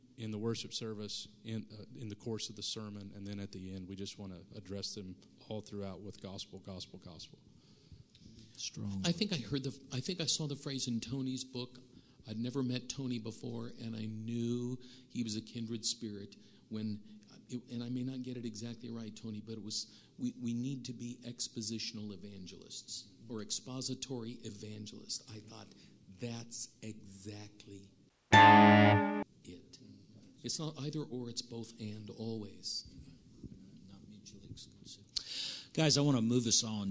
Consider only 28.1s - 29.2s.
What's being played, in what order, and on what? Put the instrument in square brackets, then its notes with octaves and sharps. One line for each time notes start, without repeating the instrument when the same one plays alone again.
[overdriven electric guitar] G#2 [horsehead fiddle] G#3 D4 [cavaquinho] A5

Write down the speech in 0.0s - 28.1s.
in the worship service, in, uh, in the course of the sermon, and then at the end, we just want to address them all throughout with gospel, gospel, gospel. Strong. I think I heard the. I think I saw the phrase in Tony's book. I'd never met Tony before, and I knew he was a kindred spirit. When, and I may not get it exactly right, Tony, but it was we, we need to be expositional evangelists or expository evangelist. I thought that's exactly